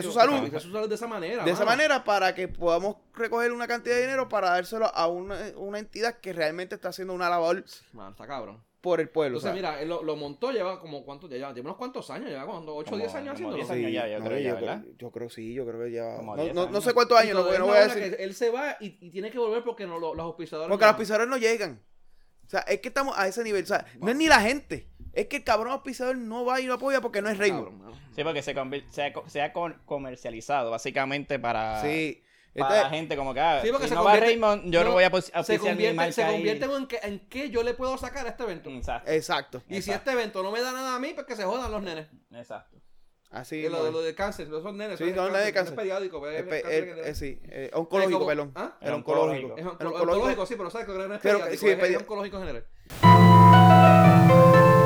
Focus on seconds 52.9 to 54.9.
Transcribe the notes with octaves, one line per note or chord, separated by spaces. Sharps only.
A2 F3 B5
B5
F#5
E5
D#5 E5
C3 E3 D5
C5
A4